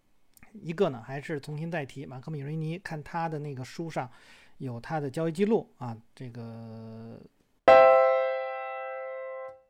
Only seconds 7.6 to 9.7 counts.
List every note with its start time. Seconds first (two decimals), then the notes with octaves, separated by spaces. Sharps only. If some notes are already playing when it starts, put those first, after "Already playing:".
7.68 C5 E5 G5